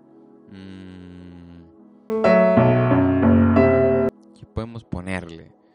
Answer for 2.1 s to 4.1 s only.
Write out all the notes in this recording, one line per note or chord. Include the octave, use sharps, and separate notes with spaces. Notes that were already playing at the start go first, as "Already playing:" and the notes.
Already playing: A3
F#3 E5
B1
F#2
F#1
C3 E5